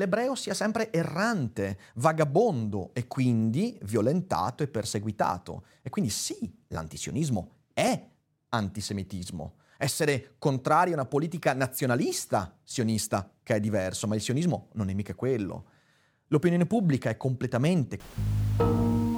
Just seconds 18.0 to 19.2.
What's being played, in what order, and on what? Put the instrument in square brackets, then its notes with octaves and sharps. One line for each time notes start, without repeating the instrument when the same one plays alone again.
[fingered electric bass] G#1
[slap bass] A#1 [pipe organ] A#3 D#4 [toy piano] A#4